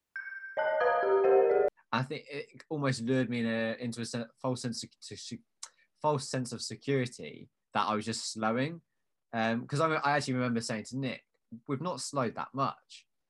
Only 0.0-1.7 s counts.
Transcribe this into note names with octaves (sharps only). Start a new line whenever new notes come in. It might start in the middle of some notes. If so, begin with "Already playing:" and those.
G6
C#5 D#5 A5 F#6
B4 F5 A#5 D#6 G#6
G4
G4 A#4 C5 D#5 F#5
G#4 D5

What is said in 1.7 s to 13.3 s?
I think it almost lured me in a, into a false sense of, false sense of security that I was just slowing. Um, because I, I actually remember saying to Nick, "We've not slowed that much,"